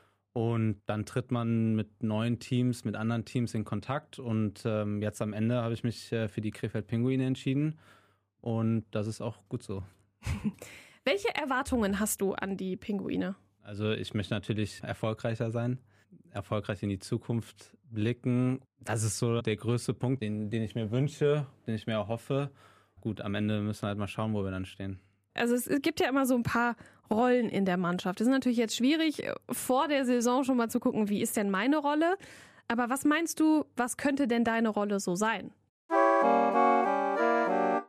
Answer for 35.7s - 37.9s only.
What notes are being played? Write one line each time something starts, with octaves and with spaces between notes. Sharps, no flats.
E4 G4 C#5
G3 A#3 C#4
A#3 C#4 F#4
G3 C#4 G4
A#3 E4 A#4 D5
F#3 A#3 D4 G4